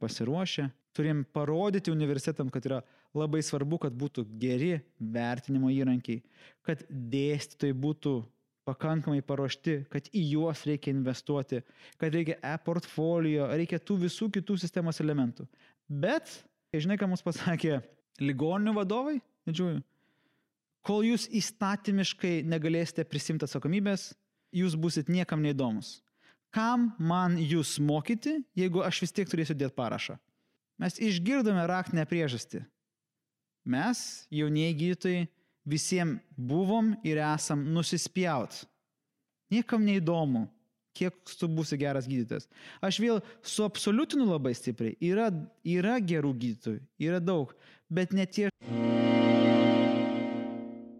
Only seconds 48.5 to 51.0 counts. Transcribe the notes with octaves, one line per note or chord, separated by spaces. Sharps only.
A#2 C4 D#4